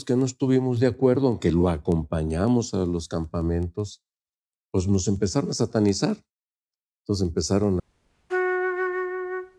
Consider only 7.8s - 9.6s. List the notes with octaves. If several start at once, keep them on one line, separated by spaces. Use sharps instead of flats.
F#4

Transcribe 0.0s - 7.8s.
que no estuvimos de acuerdo, aunque lo acompañamos a los campamentos, pues nos empezaron a satanizar. Entonces empezaron